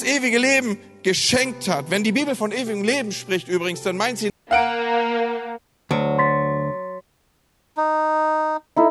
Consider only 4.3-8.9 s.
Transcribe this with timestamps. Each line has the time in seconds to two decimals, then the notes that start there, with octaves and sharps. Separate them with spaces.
4.51 A#3 F5 F#5 D7
5.91 D2 F#3
6.18 C6 A6 B6
7.77 D#4
8.76 D#4 E4 A4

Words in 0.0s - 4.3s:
ewige Leben geschenkt hat. Wenn die Bibel von ewigem Leben spricht übrigens, dann meint sie